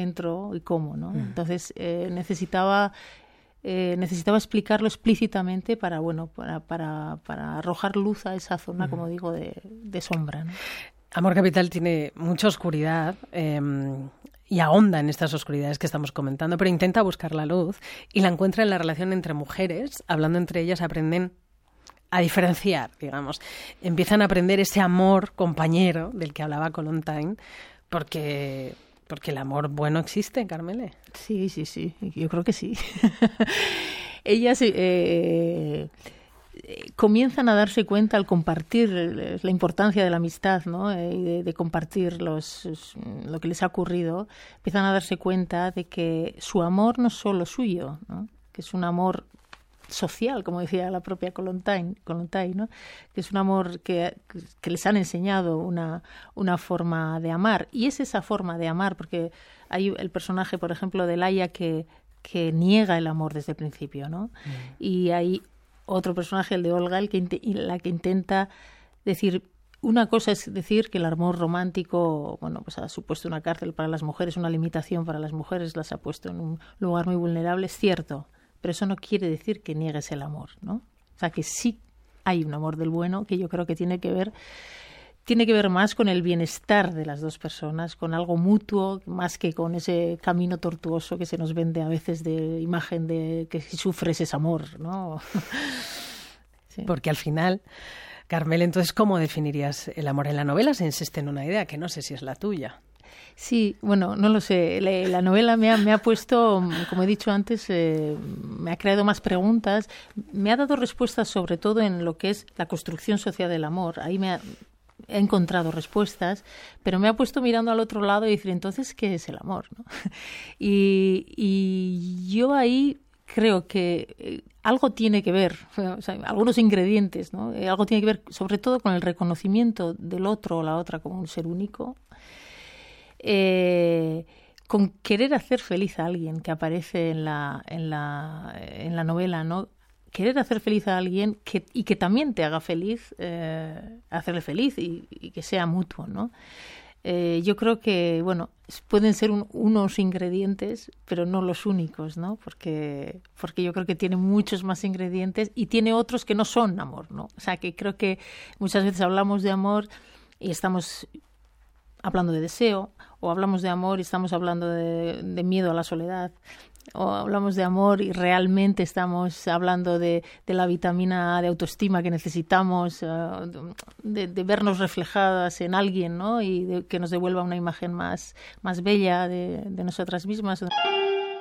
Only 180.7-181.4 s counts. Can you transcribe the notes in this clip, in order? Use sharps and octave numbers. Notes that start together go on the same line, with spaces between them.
G#5
F5
G4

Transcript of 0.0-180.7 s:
entró y cómo no mm. entonces eh, necesitaba eh, necesitaba explicarlo explícitamente para bueno para, para, para arrojar luz a esa zona mm. como digo de, de sombra ¿no? Amor Capital tiene mucha oscuridad. Eh, y ahonda en estas oscuridades que estamos comentando, pero intenta buscar la luz y la encuentra en la relación entre mujeres, hablando entre ellas aprenden a diferenciar, digamos. Empiezan a aprender ese amor compañero del que hablaba Colontine, porque porque el amor bueno existe, Carmele. Sí, sí, sí, yo creo que sí. Ellas eh, comienzan a darse cuenta al compartir la importancia de la amistad ¿no? Eh, y de, compartir los, lo que les ha ocurrido, empiezan a darse cuenta de que su amor no es solo suyo, ¿no? que es un amor social, como decía la propia Colontine, ¿no? que es un amor que, que, les han enseñado una, una forma de amar. Y es esa forma de amar, porque hay el personaje, por ejemplo, de Laia que, que niega el amor desde el principio, ¿no? Mm. Y hay otro personaje, el de Olga, el que la que intenta decir una cosa es decir que el amor romántico, bueno, pues ha supuesto una cárcel para las mujeres, una limitación para las mujeres, las ha puesto en un lugar muy vulnerable, es cierto, pero eso no quiere decir que niegues el amor, ¿no? O sea, que sí hay un amor del bueno que yo creo que tiene que ver tiene que ver más con el bienestar de las dos personas, con algo mutuo, más que con ese camino tortuoso que se nos vende a veces de imagen de que si sufres es amor, ¿no? Porque al final, Carmel, entonces, ¿cómo definirías el amor en la novela? Se insiste en una idea que no sé si es la tuya. Sí, bueno, no lo sé. La, novela me ha, me ha, puesto, como he dicho antes, eh, me ha creado más preguntas, me ha dado respuestas sobre todo en lo que es la construcción social del amor. Ahí me ha, he encontrado respuestas, pero me ha puesto mirando al otro lado y decir, entonces, ¿qué es el amor? Y, y, yo ahí creo que eh, algo tiene que ver, o sea, algunos ingredientes, ¿no? Eh, algo tiene que ver sobre todo con el reconocimiento del otro o la otra como un ser único, eh, con querer hacer feliz a alguien que aparece en la, en la, en la novela, ¿no? querer hacer feliz a alguien que, y que también te haga feliz, eh, hacerle feliz y, que sea mutuo, ¿no? Eh, yo creo que, bueno, pueden ser unos ingredientes, pero no los únicos, ¿no? Porque, porque yo creo que tiene muchos más ingredientes y tiene otros que no son amor, ¿no? O sea, que creo que muchas veces hablamos de amor y estamos hablando de deseo, o hablamos de amor y estamos hablando de miedo a la soledad, o hablamos de amor y realmente estamos hablando de, de la vitamina de autoestima que necesitamos, eh, de, de, vernos reflejadas en alguien, ¿no? Y de, que nos devuelva una imagen más, más bella de, de nosotras mismas o de